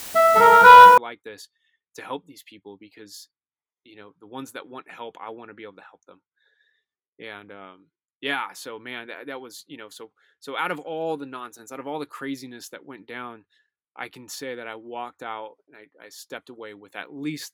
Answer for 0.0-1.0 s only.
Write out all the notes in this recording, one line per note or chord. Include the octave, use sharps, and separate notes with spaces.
E5
A4
A#4
B4